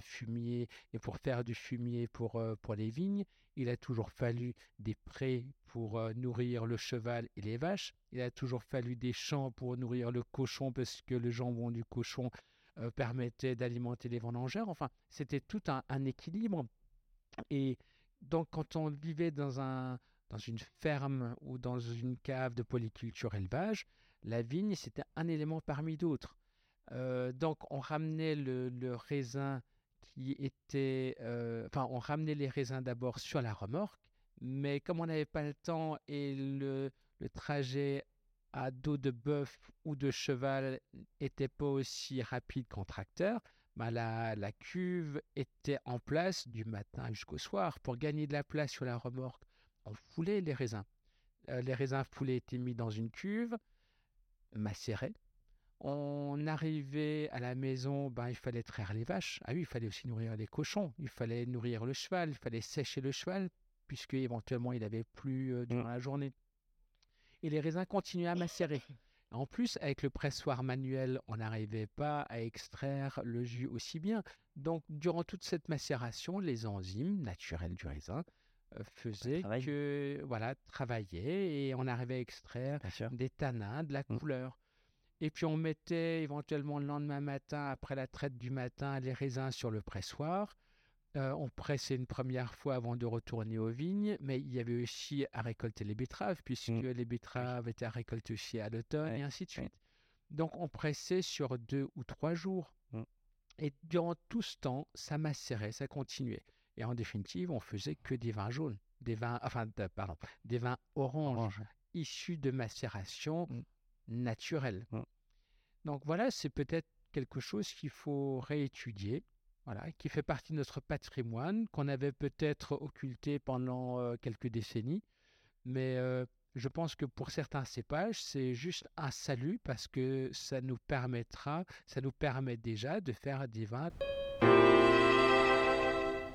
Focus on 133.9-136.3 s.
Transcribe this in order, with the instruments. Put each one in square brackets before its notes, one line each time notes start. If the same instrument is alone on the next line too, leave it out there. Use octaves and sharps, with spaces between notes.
[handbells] C#5
[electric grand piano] A#2 [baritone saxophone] C4 [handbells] E4 G4 C5 [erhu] E5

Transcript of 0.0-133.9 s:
fumier et pour faire du fumier pour, euh, pour les vignes. Il a toujours fallu des prés pour euh, nourrir le cheval et les vaches. Il a toujours fallu des champs pour nourrir le cochon parce que le jambon du cochon euh, permettait d'alimenter les vendangeurs. Enfin, c'était tout un, un équilibre. Et donc, quand on vivait dans, un, dans une ferme ou dans une cave de polyculture élevage, la vigne, c'était un élément parmi d'autres. Euh, donc, on ramenait le, raisin qui était. euh, Enfin, on ramenait les raisins d'abord sur la remorque, mais comme on n'avait pas le temps et le, trajet à dos de bœuf ou de cheval n'était pas aussi rapide qu'en tracteur, la, la cuve était en place du matin jusqu'au soir. Pour gagner de la place sur la remorque, on foulait les raisins. Euh, les raisins foulés étaient mis dans une cuve, macérés. On arrivait à la maison, ben, il fallait traire les vaches. Ah oui, il fallait aussi nourrir les cochons. Il fallait nourrir le cheval. Il fallait sécher le cheval, puisque éventuellement il avait plu euh, durant la journée. Et les raisins continuaient à macérer. En plus, avec le pressoir manuel, on n'arrivait pas à extraire le jus aussi bien. Donc, durant toute cette macération, les enzymes naturelles du raisin euh, travaillent. que, voilà, travaillaient et on arrivait à extraire des tanins, de la Mm. couleur. Et puis on mettait éventuellement le lendemain matin, après la traite du matin, les raisins sur le pressoir. Euh, on pressait une première fois avant de retourner aux vignes, mais il y avait aussi à récolter les betteraves, puisque Mm. les betteraves étaient à récolter aussi à l'automne, Ouais, et ainsi de ouais. suite. Donc on pressait sur deux ou trois jours. Mm. Et durant tout ce temps, ça macérait, ça continuait. Et en définitive, on faisait que des vins jaunes, des vins, enfin, pardon, des vins oranges issus de macération Mm. naturelle. Mm. Donc voilà, c'est peut-être quelque chose qu'il faut réétudier, voilà, qui fait partie de notre patrimoine, qu'on avait peut-être occulté pendant euh, quelques décennies. Mais euh, je pense que pour certains cépages, c'est juste un salut parce que ça nous permettra, ça nous permet déjà de faire des vins